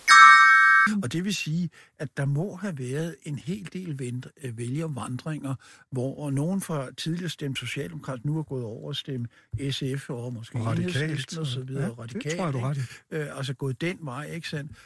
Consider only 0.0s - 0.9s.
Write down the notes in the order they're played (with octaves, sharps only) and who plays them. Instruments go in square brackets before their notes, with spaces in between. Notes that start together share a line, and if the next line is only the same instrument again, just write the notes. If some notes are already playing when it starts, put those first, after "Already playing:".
[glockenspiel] D6 E6 G6 G#6 A#6 C#7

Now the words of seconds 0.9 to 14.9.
Og det vil sige, at der må have været en hel del øh, vælgervandringer, hvor nogen fra tidligere stemt Socialdemokrat nu er gået over at stemme SF og måske radikalt og så videre. Ja, radikalt, det tror jeg, du ret øh, Altså gået den vej, ikke sandt?